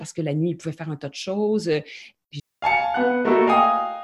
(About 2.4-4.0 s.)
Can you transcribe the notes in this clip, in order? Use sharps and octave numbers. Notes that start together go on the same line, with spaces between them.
F5 G#5 A5 C#7
B3 F#5 F#6
A3 A#3 E4 F#4 A4
D#5 F5 G5 G#5 D#6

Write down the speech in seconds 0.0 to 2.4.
parce que la nuit, il pouvait faire un tas de choses. Puis